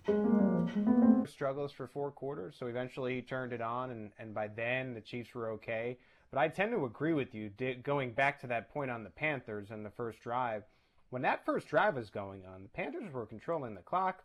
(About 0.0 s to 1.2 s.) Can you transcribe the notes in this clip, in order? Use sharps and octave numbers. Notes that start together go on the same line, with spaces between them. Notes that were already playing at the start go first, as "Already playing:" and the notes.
G#3
A#3
G#3
G3 A#3
F#3
F3
G#3
A3 B3
A#3
C4
A3